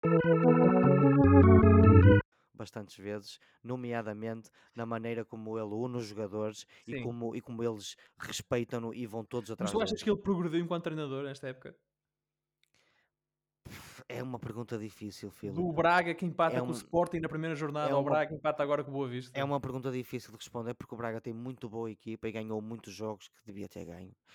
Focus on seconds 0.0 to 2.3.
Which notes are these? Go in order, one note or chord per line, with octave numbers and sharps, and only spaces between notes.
E3 A4
E3 B4
A4
B3 A4
F#3
C#3
C#4
F#2 G#4
A3 F#4
F#2 G#4
G#2 A4
G#2 B4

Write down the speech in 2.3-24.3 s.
bastantes vezes, nomeadamente na maneira como ele une os jogadores e como, e como eles respeitam-no e vão todos Mas atrás tu dele. achas que ele progrediu enquanto treinador nesta época? É uma pergunta difícil, Filipe. Do Braga que empata é um... com o Sporting na primeira jornada, é uma... Braga que empata agora com o Boa Vista. É uma pergunta difícil de responder porque o Braga tem muito boa equipa e ganhou muitos jogos que devia ter ganho